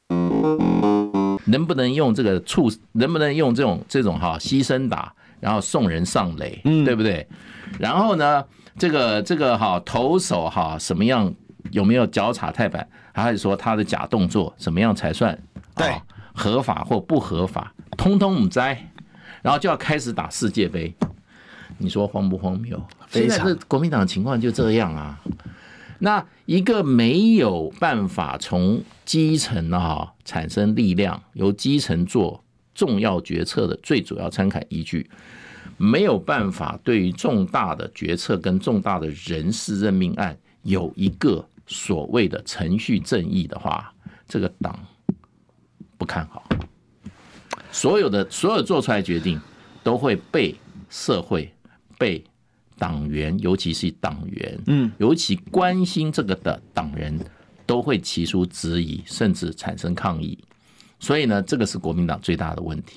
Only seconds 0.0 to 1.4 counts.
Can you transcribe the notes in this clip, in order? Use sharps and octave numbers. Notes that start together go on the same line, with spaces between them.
F2
A1
D#3
F1
G#2
G2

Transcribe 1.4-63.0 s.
能不能用这个触？能不能用这种这种哈牺牲打，然后送人上垒？嗯，对不对？然后呢，这个这个哈投手哈什么样？有没有脚踩踏板，还是说他的假动作，怎么样才算对合法或不合法，通通不摘，然后就要开始打世界杯，你说荒不荒谬？现在是国民党情况就这样啊。那一个没有办法从基层啊产生力量，由基层做重要决策的最主要参考依据，没有办法对于重大的决策跟重大的人事任命案有一个所谓的程序正义的话，这个党不看好。所有的所有做出来决定都会被社会被。党员，尤其是党员，嗯，尤其关心这个的党人，都会提出质疑，甚至产生抗议。所以呢，这个是国民党最大的问题。